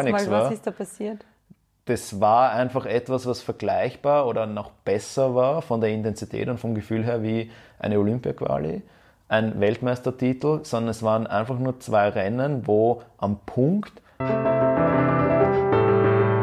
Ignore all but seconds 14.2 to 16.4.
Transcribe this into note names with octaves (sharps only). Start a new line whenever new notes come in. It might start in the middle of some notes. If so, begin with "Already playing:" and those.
Already playing: C3 E5
A3
C3 E4
C3
E3 D4
E4
C3
D4
E3 D4
D4
C3
E4
G3 G4
G3
A2 A4
G3
A2
G3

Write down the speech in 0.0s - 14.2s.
nichts mal, war. Was ist da passiert? Das war einfach etwas, was vergleichbar oder noch besser war von der Intensität und vom Gefühl her wie eine Olympia-Quali, ein Weltmeistertitel, sondern es waren einfach nur zwei Rennen, wo am Punkt